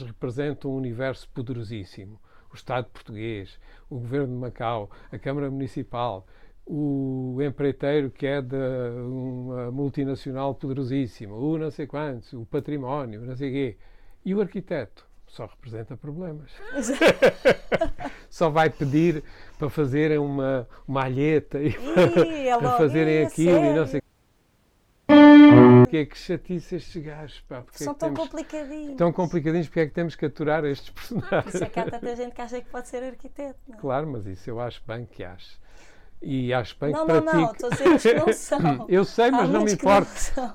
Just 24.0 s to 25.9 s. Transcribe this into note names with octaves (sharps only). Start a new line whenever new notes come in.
D4
B2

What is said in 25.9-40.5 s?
sério? o quê. Que chatice estes gajos, pá. Porque é São que tão temos, complicadinhos. tão complicadinhos, porque é que temos que aturar estes Por personagens? isso é que há tanta gente que acha que pode ser arquiteto. Não, é? Claro, mas isso eu acho bem que acho. E acho bem não, que não, pratique. não, estou a dizer que não são. Eu sei, mas não me não importa.